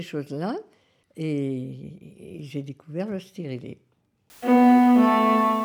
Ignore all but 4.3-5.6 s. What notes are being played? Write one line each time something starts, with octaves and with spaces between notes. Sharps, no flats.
B3
A3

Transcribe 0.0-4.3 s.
choses-là. Et, j'ai découvert le stérilet.